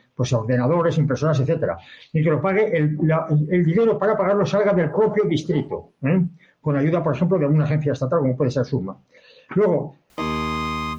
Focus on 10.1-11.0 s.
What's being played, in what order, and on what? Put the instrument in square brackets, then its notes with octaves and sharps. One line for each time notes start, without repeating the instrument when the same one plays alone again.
[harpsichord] D#2 [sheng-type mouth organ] C6 D#6